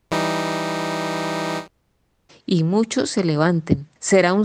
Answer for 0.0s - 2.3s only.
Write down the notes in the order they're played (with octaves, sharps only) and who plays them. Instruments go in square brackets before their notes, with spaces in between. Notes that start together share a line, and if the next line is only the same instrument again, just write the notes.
[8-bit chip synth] E3 G3 D#4